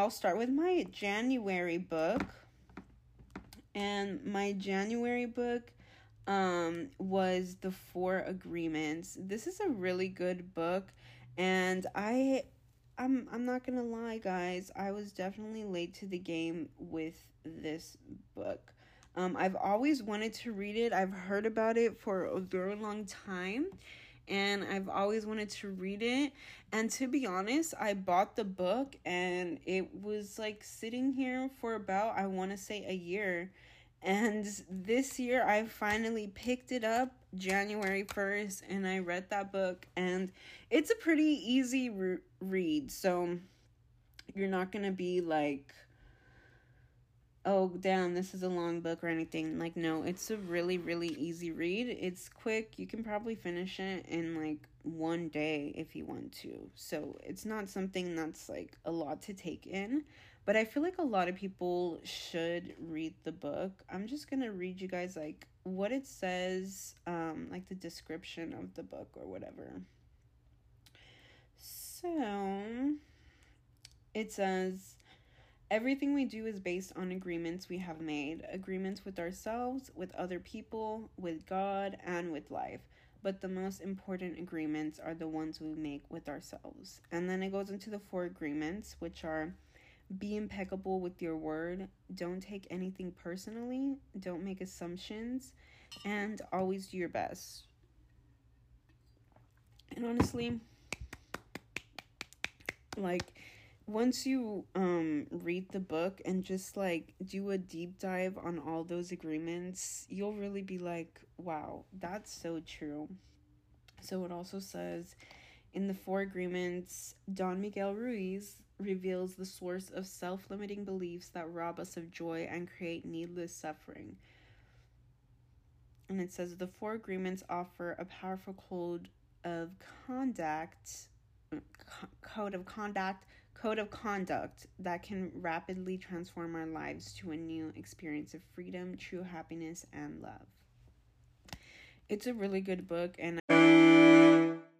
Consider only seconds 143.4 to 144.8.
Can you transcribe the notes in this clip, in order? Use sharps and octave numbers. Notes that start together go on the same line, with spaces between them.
E3 D4